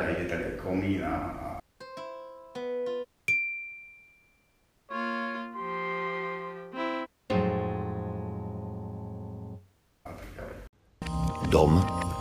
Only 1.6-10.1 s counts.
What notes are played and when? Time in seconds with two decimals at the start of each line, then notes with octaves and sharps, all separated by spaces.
1.80 C5
1.97 E4
2.55 B3
2.86 F4
3.28 D7
4.91 A#3 F4 C#5
5.56 F3 G4 C6
6.72 C4 E4
7.30 F2 A2 F#3 G#3 D#4 C5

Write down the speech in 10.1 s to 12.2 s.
tak ďalej. Dom